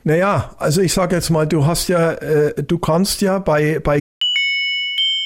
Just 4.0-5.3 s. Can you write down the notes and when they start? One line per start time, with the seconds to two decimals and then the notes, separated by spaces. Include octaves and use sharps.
4.21 F#7
4.36 C#7
4.98 G7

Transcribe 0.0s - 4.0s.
Naja, also ich sage jetzt mal, du hast ja, äh, du kannst ja bei, bei